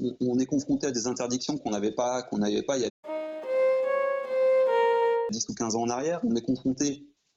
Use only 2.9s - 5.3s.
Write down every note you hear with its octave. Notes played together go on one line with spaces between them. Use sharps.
D#4
C5
C#5
C5
A#4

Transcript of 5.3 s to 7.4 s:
10 ou 15 ans en arrière. On est confronté